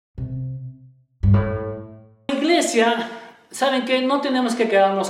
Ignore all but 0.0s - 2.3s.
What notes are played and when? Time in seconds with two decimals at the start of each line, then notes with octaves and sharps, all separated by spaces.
0.18 C3
1.23 G2
1.34 A2